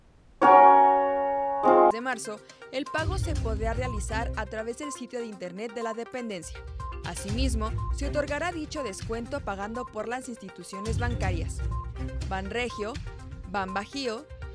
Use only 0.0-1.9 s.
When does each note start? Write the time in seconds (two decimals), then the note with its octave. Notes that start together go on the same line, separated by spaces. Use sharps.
0.42 C#4 F#4 A#4 C#5
1.63 G#3 C4 F4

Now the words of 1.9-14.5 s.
de marzo, el pago se podrá realizar a través del sitio de internet de la dependencia. Asimismo, se otorgará dicho descuento pagando por las instituciones bancarias. Banregio, Banbajío,